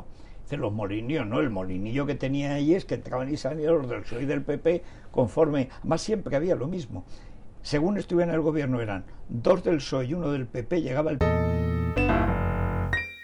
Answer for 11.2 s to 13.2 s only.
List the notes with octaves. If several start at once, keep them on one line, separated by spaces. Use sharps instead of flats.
E2 A#2 A4 D#5
F#1 D3 B3 E7
D#1 D#2 E4
F1
A#6 D7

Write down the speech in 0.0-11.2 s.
los molinillos, ¿no? El molinillo que tenía ahí es que entraban y salían los del PSOE y del PP conforme. Más siempre había lo mismo. Según estuviera en el gobierno eran dos del PSOE y uno del PP, llegaba el